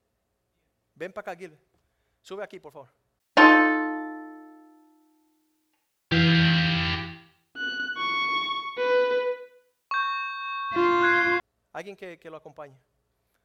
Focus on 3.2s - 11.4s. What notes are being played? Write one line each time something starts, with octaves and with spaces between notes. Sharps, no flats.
D#4 F4 A4
E3 G4 F5
F#6
C#6
B4
C#6 G6
F4
F#6 G#6 C7